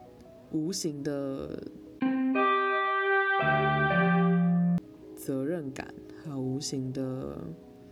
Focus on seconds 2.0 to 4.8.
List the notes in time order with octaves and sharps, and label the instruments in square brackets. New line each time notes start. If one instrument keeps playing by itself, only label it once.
[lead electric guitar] C4
[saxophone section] G4 [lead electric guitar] D#5
[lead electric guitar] D2 E5
F3 D5